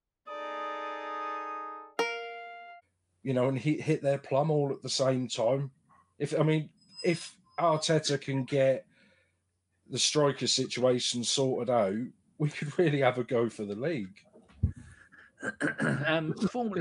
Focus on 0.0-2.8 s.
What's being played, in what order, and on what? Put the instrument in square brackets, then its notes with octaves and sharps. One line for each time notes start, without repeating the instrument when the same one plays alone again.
[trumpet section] D#4 G#4 A4 [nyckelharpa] D5 [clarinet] D#6
[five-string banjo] A#4 [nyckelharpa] F5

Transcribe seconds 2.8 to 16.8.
you know, and hit hit their plum all at the same time. If I mean, if Arteta can get the striker situation sorted out, we could really have a go for the league. um, formerly